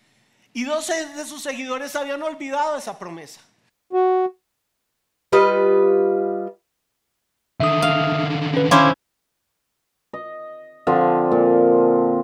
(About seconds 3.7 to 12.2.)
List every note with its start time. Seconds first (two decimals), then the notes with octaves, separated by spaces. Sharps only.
3.93 F#4
5.32 G3 F4 B4 D#5
7.60 D3 D#3 E5 D#6
7.82 F5
8.54 C#4 B4
8.71 C#4 E4 C5 F5 C6 D6
10.13 D#5
10.87 D3 F3 C4
11.31 A#2